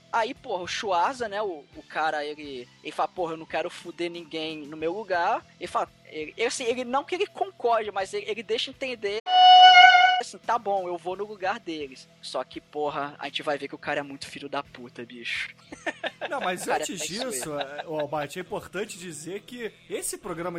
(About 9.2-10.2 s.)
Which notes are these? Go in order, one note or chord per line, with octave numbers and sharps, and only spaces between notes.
F#5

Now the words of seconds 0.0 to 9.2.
Aí, porra, o Schwarza, né, o, o cara, ele, ele fala, porra, eu não quero fuder ninguém no meu lugar. Ele fala, ele, ele, assim, ele não que ele concorde, mas ele, ele deixa entender